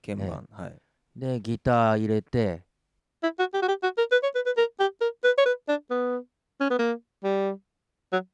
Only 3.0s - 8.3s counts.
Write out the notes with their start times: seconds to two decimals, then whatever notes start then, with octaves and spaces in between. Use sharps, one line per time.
3.23 E4
3.39 F#4
3.54 G4
3.62 F#4
3.68 G4
3.83 F#4
3.98 A#4
4.12 B4
4.23 C#5
4.35 B4
4.46 B4
4.57 A#4
4.80 G4
5.01 A#4
5.24 B4
5.38 C#5
5.46 B4
5.68 D4
5.90 B3
6.60 C#4
6.70 B3
6.79 A#3
7.24 G3
8.13 F#3